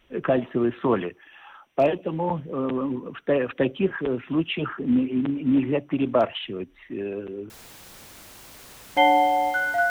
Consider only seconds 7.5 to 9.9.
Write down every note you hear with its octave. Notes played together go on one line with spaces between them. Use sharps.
D4 C#5 F#5 A5 C7 G7
F#6
F5 F#6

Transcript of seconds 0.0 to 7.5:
кальциевой соли. Поэтому э, в, таких случаях нельзя перебарщивать.